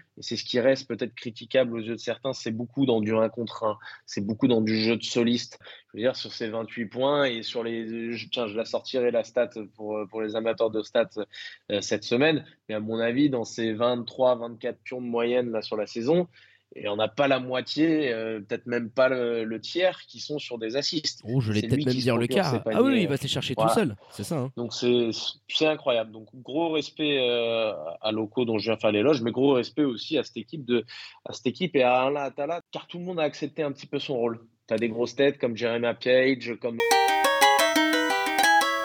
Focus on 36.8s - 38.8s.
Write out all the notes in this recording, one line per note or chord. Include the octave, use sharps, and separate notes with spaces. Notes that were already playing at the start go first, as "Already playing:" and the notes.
Already playing: A#4
G4
D#4
C#5
G#4 B5
D#4 E5
D#4
B4
G4
D#4
G5
E4 G#5
C#5 E5